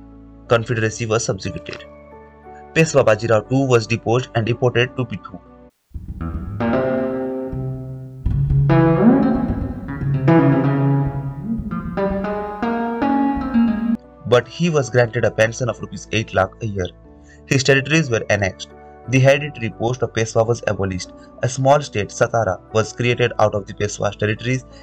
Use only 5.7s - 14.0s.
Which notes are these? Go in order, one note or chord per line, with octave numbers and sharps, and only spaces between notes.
F2
F2
E2
F2
G#2
A#2
C3
C3
C3
C#3
C#3
E3
C#4
C4
C4
C#4
C4
F3
C#3
C#3
C3
E3
C#3
C3
C#3
C3
A#3
G#3
F3
F3
G3
G3
G#3
A#3
C#4
C#4
C4
A#3
G#3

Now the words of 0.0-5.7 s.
confederacy was subjugated. Peshwa Bajirao II was deposed and deported to Bithur,